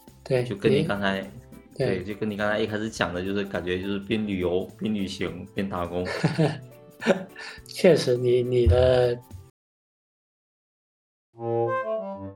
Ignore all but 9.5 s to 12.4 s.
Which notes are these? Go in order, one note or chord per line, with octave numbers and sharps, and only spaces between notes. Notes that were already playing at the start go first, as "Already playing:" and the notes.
A#2
C5
A3
G3
G2